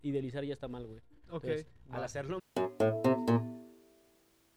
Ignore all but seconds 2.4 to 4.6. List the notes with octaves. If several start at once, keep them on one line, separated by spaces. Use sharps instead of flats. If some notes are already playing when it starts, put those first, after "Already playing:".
F#2
A2
C3
A#2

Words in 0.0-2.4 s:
idealizar ya está mal, güey. Ok. Entonces, al hacerlo